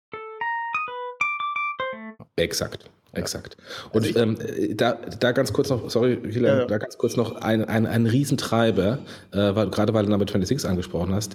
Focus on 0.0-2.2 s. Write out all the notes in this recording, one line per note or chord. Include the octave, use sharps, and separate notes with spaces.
A4
A#5
D#6
B4
D6
D6
D6
C5
A3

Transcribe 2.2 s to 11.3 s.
Exakt. Exakt. Und also ähm, da, da ganz kurz noch, sorry, Hila, ja, ja. da ganz kurz noch ein, ein, ein Riesentreiber, äh, weil, gerade weil du Number 26 angesprochen hast,